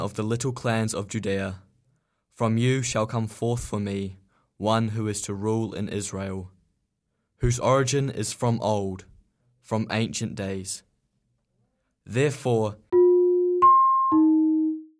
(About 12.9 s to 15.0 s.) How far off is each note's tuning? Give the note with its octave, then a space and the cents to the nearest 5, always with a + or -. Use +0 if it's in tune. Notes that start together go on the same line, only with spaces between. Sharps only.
F4 +40
C6 +25
D#4 +20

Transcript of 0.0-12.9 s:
of the little clans of Judea, from you shall come forth for me one who is to rule in Israel, whose origin is from old, from ancient days. Therefore